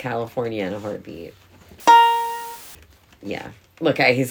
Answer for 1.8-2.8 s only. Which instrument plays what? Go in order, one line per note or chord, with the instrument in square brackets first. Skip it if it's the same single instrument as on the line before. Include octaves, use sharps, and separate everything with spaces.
[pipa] A#4